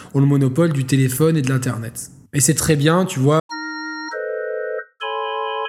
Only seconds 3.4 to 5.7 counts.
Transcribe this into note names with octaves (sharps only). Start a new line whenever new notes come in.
D#4 F6 A#6
A4 B4 C5 D#5
A4 C#5 G#5 B5 C6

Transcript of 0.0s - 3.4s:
ont le monopole du téléphone et de l'Internet. Et c'est très bien, tu vois.